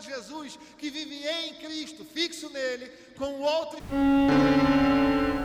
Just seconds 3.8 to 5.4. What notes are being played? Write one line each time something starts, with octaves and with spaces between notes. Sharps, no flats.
C#4
D3 C4